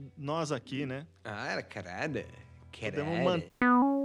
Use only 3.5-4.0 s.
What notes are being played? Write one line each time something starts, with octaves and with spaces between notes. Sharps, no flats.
B3
C#4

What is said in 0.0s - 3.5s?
nós aqui, né? Ah, era carada. Podemos